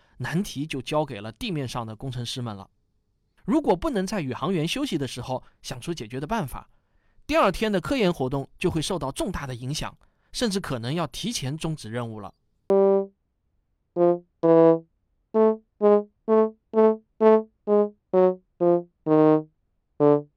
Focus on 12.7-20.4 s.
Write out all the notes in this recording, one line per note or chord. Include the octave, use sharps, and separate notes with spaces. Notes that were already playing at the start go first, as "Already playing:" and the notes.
Already playing: G3
F3
E3
A3
G#3
A3
A3
A3
G#3
F#3
F3
D#3
D3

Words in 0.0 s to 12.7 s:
难题就交给了地面上的工程师们了。如果不能在宇航员休息的时候想出解决的办法，第二天的科研活动就会受到重大的影响，甚至可能要提前终止任务了。